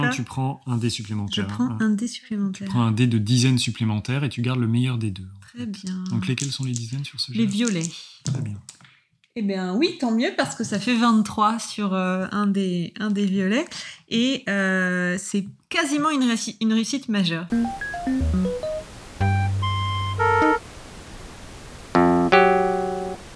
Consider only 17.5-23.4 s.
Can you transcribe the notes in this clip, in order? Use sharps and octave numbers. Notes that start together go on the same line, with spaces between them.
A#3
G5
G#6
F5
C4
D#2
F#3
B4
D#5
G2 G5
C6
A4 A#4
D#4
F2
F#3 G4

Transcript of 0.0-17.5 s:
pas tu prends un dé Je supplémentaire. prends hein. un dé Tu supplémentaire. prends un dé de dizaines supplémentaires et tu gardes le meilleur des deux. Très bien. Donc lesquels sont les dizaines sur ce jet Les violets. Très bien. Eh bien oui, tant mieux parce que ça fait 23 sur euh, un, des, un des violets et euh, c'est quasiment une, réussite, une réussite majeure